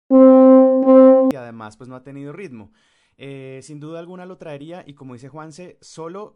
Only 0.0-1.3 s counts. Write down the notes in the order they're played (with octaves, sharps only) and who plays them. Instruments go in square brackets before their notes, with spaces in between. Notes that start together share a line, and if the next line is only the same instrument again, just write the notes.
[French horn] C4
C4